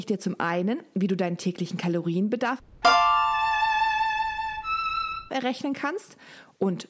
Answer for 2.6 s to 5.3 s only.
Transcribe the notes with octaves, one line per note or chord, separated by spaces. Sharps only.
F5 A5 C6 D6
E6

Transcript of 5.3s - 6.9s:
errechnen kannst und